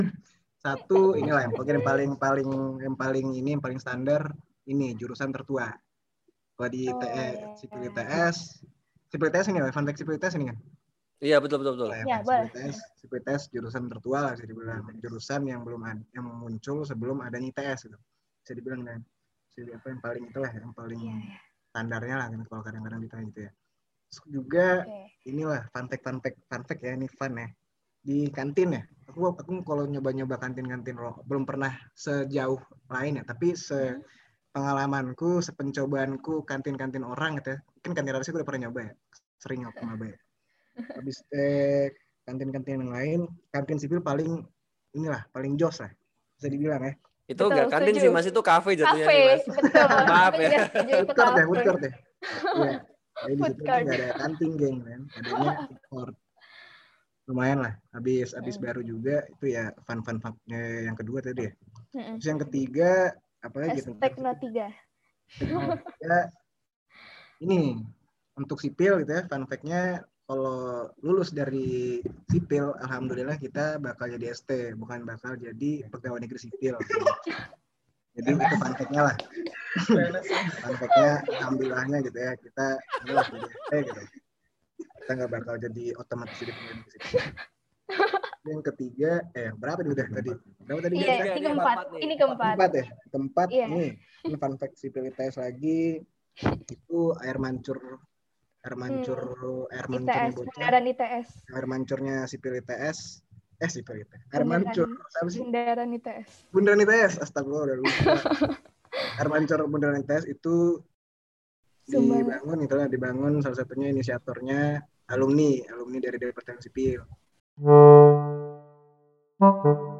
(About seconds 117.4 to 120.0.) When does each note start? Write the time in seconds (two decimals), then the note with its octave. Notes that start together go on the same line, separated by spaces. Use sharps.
117.60 D3
119.41 G3
119.64 D3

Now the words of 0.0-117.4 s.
satu inilah yang mungkin yang paling paling yang paling ini yang paling standar ini jurusan tertua. Kalau di Oh, ITE, iya. sipil ITS, sipil ITS ini ya, fun fact sipil ITS ini kan? Iya betul betul betul. Lah Ya, sipil boleh. ITS, sipil ITS jurusan tertua lah bisa dibilang jurusan yang belum ada, yang muncul sebelum adanya ITS gitu. Bisa dibilang kan. Jadi apa yang paling itulah yang paling Iya, iya. standarnya lah kan kalau kadang-kadang ditanya gitu ya. Terus juga Oke. inilah fun fact fun fact fun fact ya ini fun ya di kantin ya aku aku kalau nyoba-nyoba kantin-kantin belum pernah sejauh lain ya tapi se pengalamanku sepencobaanku kantin-kantin orang gitu ya mungkin kantin rasa gue udah pernah nyoba ya sering aku nyoba ya habis eh, kantin-kantin yang lain kantin sipil paling inilah paling jos lah bisa dibilang ya Itu Betul, enggak kantin setuju. sih Mas itu kafe jatuhnya Kafe, nih Mas. betul. Maaf ya. Food court ya kafe. food court ya iya jadi di Food situ court. nggak ada kantin geng kan adanya food court lumayan lah habis habis Hmm. baru juga itu ya fun fun fun eh, yang kedua tadi ya Mm-mm. terus yang ketiga apa lagi tuh? Hashtag no 3. ya ini untuk sipil gitu ya fun fact-nya kalau lulus dari sipil alhamdulillah kita bakal jadi ST bukan bakal jadi pegawai negeri sipil. Jadi itu fact-nya lah. Fact-nya alhamdulillahnya gitu ya kita lulus jadi ST gitu. Kita nggak bakal jadi otomatis jadi pegawai negeri sipil. Yang ketiga eh berapa nih udah tadi? Berapa tadi? Iya, ini keempat. nih. Ini keempat. keempat ya? Keempat Iya. ini ini fun fact sipil ITS lagi. Itu air mancur air mancur air mancurnya ITS, bocah Bundaran ITS. air mancurnya sipil ITS eh sipil ITS air Bundaran. mancur apa sih Bundaran ITS. bundaran ITS astagfirullah udah lupa air mancur bundaran ITS itu Sumbangan. dibangun itulah dibangun salah satunya inisiatornya alumni alumni dari departemen sipil